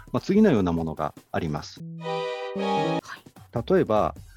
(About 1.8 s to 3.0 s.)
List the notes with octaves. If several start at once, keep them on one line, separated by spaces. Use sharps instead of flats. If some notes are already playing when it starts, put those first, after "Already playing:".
Already playing: E3
G4 B4 D#5
G3 C#4 G4 A#4 D#5 G#5
D#3
E3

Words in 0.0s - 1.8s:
まあ、次のようなものがあります。